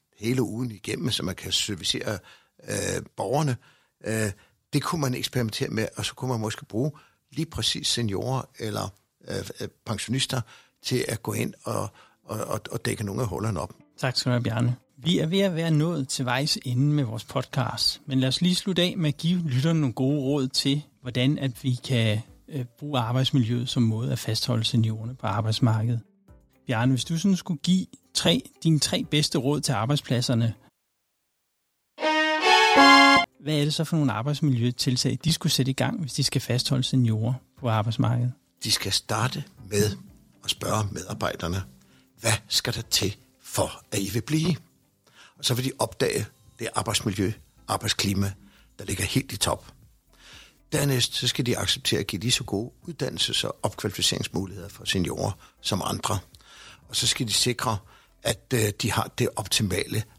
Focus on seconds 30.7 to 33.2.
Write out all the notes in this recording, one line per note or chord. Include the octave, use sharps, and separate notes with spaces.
D#4
F#4 A4 G#5
C#4 C#5 F5 C6